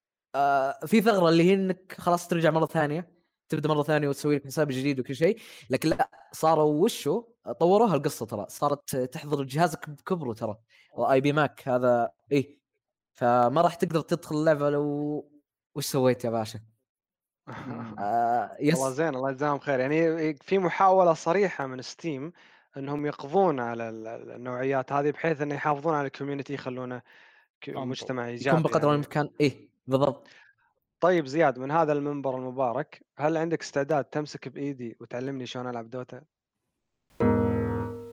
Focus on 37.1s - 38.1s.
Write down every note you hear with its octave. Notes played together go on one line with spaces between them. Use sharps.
E1 E2 G#2 A#4